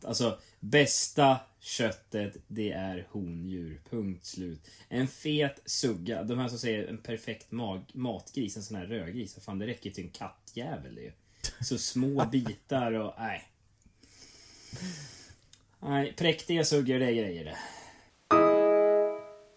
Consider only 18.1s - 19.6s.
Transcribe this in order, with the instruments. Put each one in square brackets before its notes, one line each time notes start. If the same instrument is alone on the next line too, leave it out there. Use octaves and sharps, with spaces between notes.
[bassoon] G#3 [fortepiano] E4 D#6